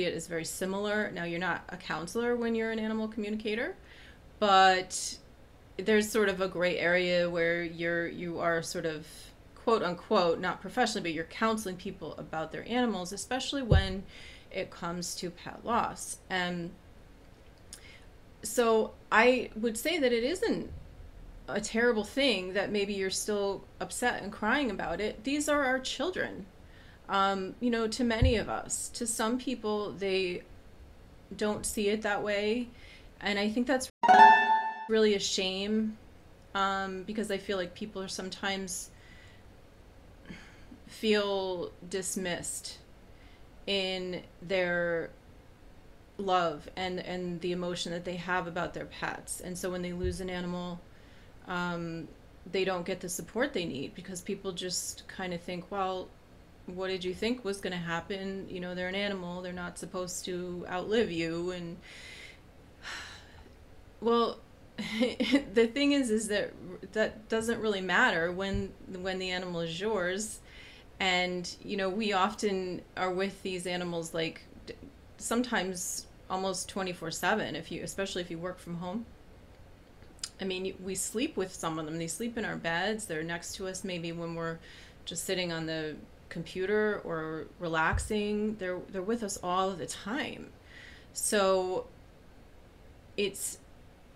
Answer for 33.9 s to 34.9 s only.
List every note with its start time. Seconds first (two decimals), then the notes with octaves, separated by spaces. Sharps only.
34.03 A#5
34.08 F#5
34.14 G#5
34.19 A5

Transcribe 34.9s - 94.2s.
really a shame um, because I feel like people are sometimes feel dismissed in their love and and the emotion that they have about their pets. And so when they lose an animal um, they don't get the support they need because people just kind of think well what did you think was going to happen? You know they're an animal. They're not supposed to outlive you. And well the thing is is that that doesn't really matter when when the animal is yours. And you know we often are with these animals like sometimes almost 24/7 if you especially if you work from home. I mean we sleep with some of them. They sleep in our beds. They're next to us. Maybe when we're just sitting on the computer or relaxing they're they're with us all the time. So it's